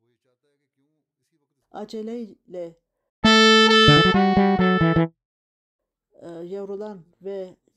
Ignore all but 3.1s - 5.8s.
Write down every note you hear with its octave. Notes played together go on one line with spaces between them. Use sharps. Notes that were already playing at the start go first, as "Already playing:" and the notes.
A3 A4
A4
D3
E3
F#3
G3 F#4
G3
F#3 A4
E3
E3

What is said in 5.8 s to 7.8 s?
e, yavrulan ve